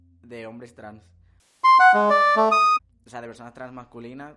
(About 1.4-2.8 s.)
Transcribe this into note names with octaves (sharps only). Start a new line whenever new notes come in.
C6
F#5
G#3
D5
A3
D#6